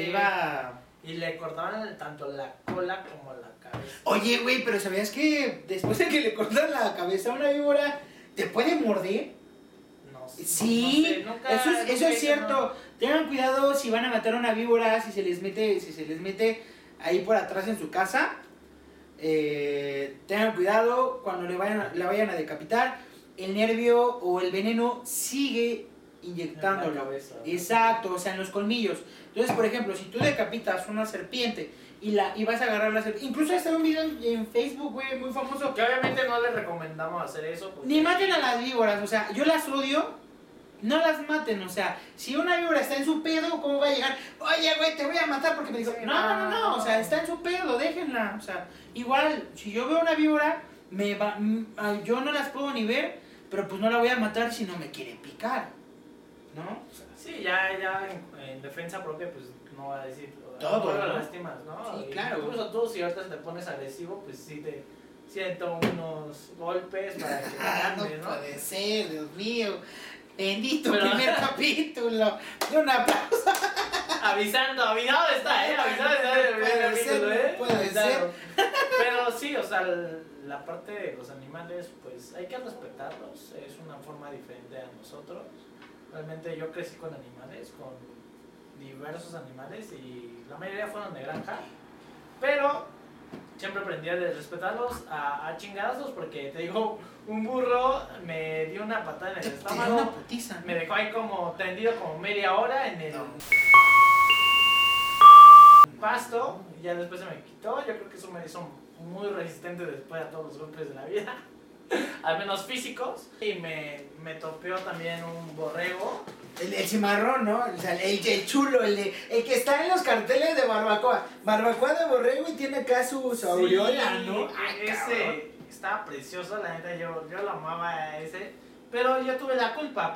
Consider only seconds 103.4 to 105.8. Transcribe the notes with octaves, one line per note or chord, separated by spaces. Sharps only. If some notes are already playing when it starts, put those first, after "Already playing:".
C#7
C#6
F7
D6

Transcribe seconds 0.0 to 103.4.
iba... Y le cortaban tanto la cola como la cabeza. Oye, güey, pero ¿sabías que después de que le cortan la cabeza a una víbora, te puede morder? Sé. Sí, no sé, nunca- eso es, eso es cierto. Tengan cuidado si van a matar a una víbora, si se les mete, si se les mete ahí por atrás en su casa. Eh, tengan cuidado cuando le vayan, la vayan a decapitar. El nervio o el veneno sigue inyectándolo. En la cabeza. Exacto, o sea, en los colmillos. Entonces, por ejemplo, si tú decapitas una serpiente y la y vas a agarrar la serpiente, incluso está un video en, en Facebook, güey, muy famoso. Que obviamente no les recomendamos hacer eso. porque- Ni maten a las víboras, o sea, yo las odio. No las maten, o sea, si una víbora está en su pedo, ¿cómo va a llegar? Oye, güey, te voy a matar porque me dijo, no, no, no, no, o sea, está en su pedo, déjenla. O sea, igual, si yo veo una víbora, me va, mm, yo no las puedo ni ver, pero pues no la voy a matar si no me quiere picar, ¿no? O sea, Sí, ya, ya en, en defensa propia, pues no va a decir. Todo, no lastimas, ¿no? Sí, Y claro. Incluso tú, si ahorita te pones agresivo, pues sí te siento unos golpes para que Ah, ¿no? puede ser, Dios mío. Bendito Pero- primer capítulo. De un aplauso. Avisando, avisado está, ¿eh? Avisado está el primer Puede capítulo, ser, ¿eh? puede Avisado. Pero sí, o sea, la parte de los animales, pues hay que respetarlos. Es una forma diferente a nosotros. Realmente yo crecí con animales, con diversos animales y la mayoría fueron de granja. Pero siempre aprendí a respetarlos a, a porque te digo, un burro me dio una patada en el Te dio una estómago. Me dejó ahí como tendido como media hora en el No.